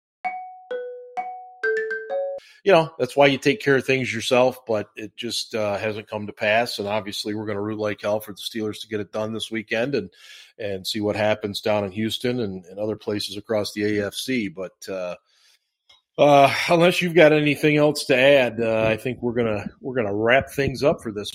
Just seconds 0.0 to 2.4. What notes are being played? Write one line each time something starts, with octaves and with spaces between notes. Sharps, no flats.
F#5
B4
F#5
A4 G6
A6
G6
C#5 F#5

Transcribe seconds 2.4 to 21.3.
you know that's why you take care of things yourself. But it just uh, hasn't come to pass, and obviously we're going to root like hell for the Steelers to get it done this weekend, and and see what happens down in Houston and, and other places across the AFC. But uh, uh, unless you've got anything else to add, uh, I think we're gonna we're gonna wrap things up for this